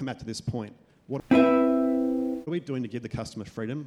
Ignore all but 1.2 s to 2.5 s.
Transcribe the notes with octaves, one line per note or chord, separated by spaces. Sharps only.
C4 E4 B4 E5